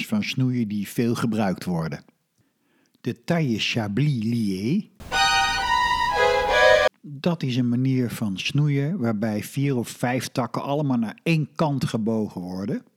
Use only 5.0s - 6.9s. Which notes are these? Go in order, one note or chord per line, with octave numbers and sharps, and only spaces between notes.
G5 A#5 D#6 F#6
A#5 B5
G#4 B4 C5 E5 G#5
B4 C5 D5 D#5 F#5 G#6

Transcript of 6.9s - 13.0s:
Dat is een manier van snoeien waarbij vier of vijf takken allemaal naar één kant gebogen worden.